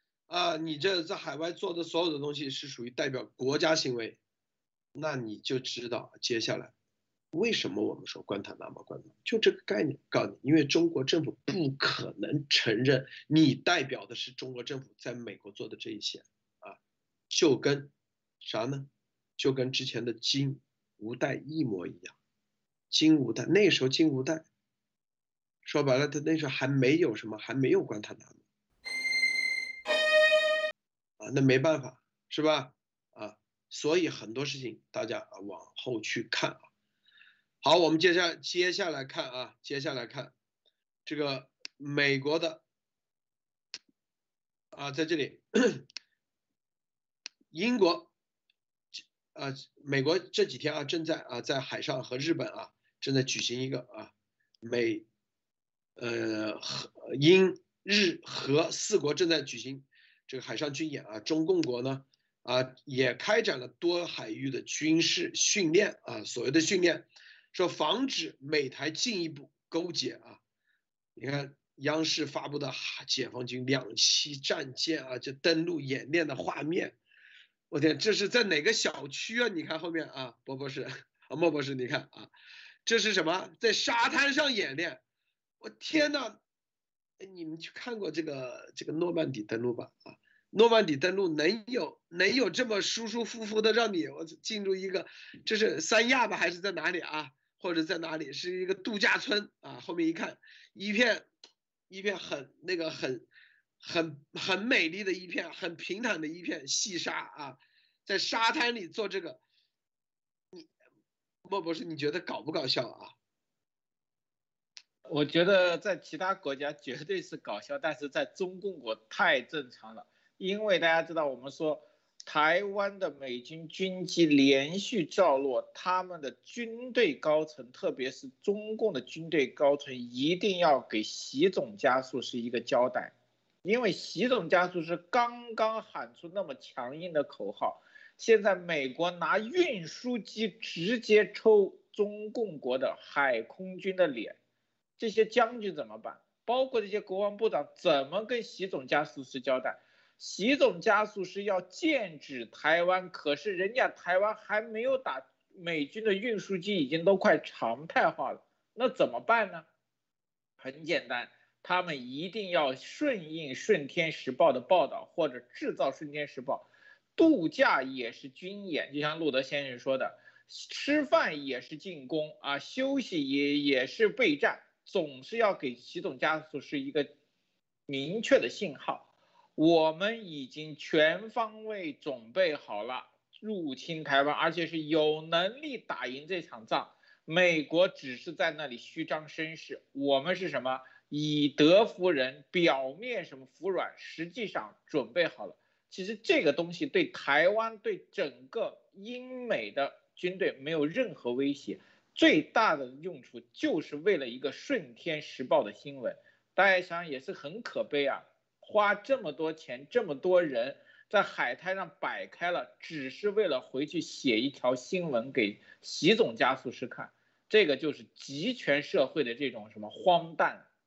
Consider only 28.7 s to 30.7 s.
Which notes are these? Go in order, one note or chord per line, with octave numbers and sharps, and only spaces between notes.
C7
D#5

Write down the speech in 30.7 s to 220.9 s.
啊，那没办法，是吧？啊，所以很多事情大家往后去看啊。好，我们接下接下来看啊，接下来看这个美国的啊，在这里，英国，啊，美国这几天啊，正在啊，在海上和日本啊，正在举行一个啊，美。呃，和英日和四国正在举行这个海上军演啊，中共国呢啊也开展了多海域的军事训练啊，所谓的训练，说防止美台进一步勾结啊。你看央视发布的解放军两栖战舰啊，这登陆演练的画面，我天，这是在哪个小区啊？你看后面啊，波博士啊，莫博士，你看啊，这是什么？在沙滩上演练。我天呐，你们去看过这个这个诺曼底登陆吧？啊，诺曼底登陆能有能有这么舒舒服服的让你我进入一个，这是三亚吧，还是在哪里啊？或者在哪里是一个度假村啊？后面一看，一片一片很那个很很很美丽的一片，很平坦的一片细沙啊，在沙滩里做这个，你莫博士，你觉得搞不搞笑啊？我觉得在其他国家绝对是搞笑，但是在中共国太正常了。因为大家知道，我们说台湾的美军军机连续降落，他们的军队高层，特别是中共的军队高层，一定要给习总加速是一个交代。因为习总加速是刚刚喊出那么强硬的口号，现在美国拿运输机直接抽中共国的海空军的脸。这些将军怎么办？包括这些国防部长怎么跟习总加速师交代？习总加速师要剑指台湾，可是人家台湾还没有打，美军的运输机已经都快常态化了，那怎么办呢？很简单，他们一定要顺应《顺天时报》的报道，或者制造《顺天时报》。度假也是军演，就像路德先生说的，吃饭也是进攻啊，休息也也是备战，总是要给习总家属是一个明确的信号。我们已经全方位准备好了入侵台湾，而且是有能力打赢这场仗。美国只是在那里虚张声势，我们是什么以德服人，表面什么服软，实际上准备好了。其实这个东西对台湾、对整个英美的军队没有任何威胁，最大的用处就是为了一个《顺天时报》的新闻。大家想想也是很可悲啊，花这么多钱，这么多人在海滩上摆开了，只是为了回去写一条新闻给习总加速师看。这个就是集权社会的这种什么荒诞。